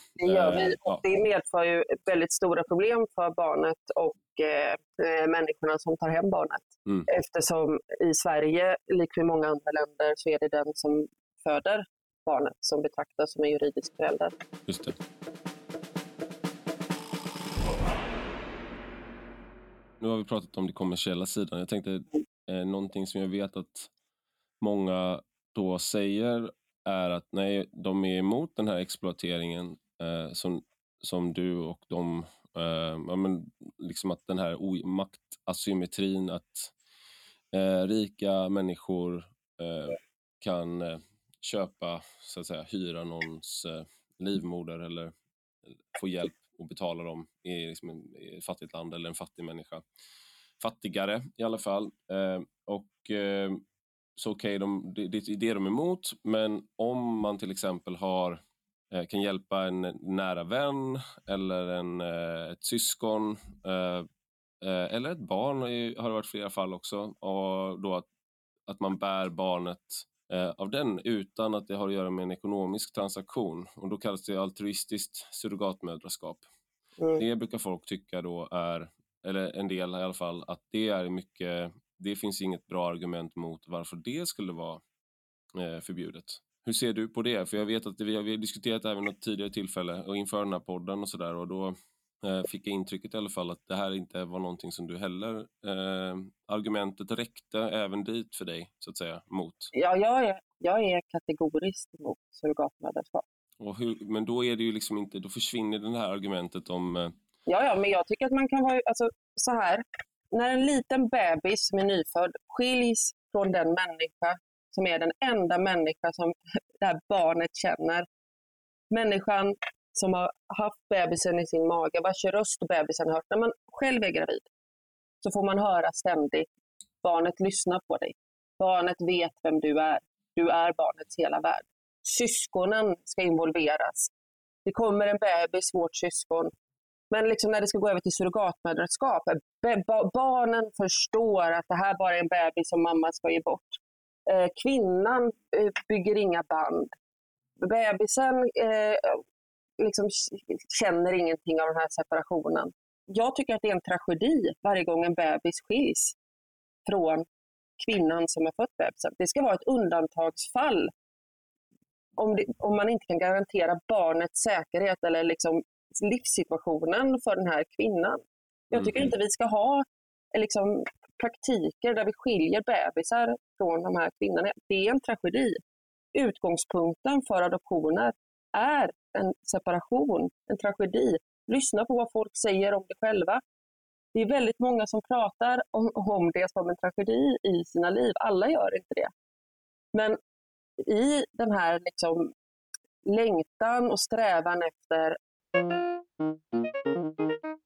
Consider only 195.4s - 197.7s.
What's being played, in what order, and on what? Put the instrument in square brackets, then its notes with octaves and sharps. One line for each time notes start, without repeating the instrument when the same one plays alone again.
[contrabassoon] F3 [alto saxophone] C#5
[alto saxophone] F4
[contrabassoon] D#3
[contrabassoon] A#2 [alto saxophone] F4
[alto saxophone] D#5
C#5
[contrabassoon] C#3 [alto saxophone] A#4
[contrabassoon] F3
D#3
[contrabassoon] D#3 [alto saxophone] G#4
[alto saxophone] A#4
D#4